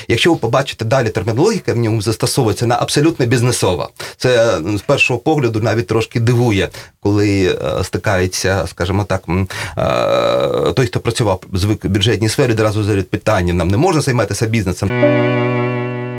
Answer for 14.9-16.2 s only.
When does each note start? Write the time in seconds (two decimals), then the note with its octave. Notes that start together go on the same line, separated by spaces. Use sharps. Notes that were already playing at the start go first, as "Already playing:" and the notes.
Already playing: B2
15.02 D4 D5